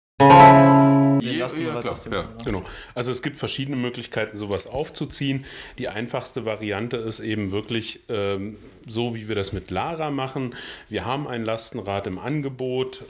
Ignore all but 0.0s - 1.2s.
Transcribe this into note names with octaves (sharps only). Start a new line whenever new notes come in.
C#3
F3
E4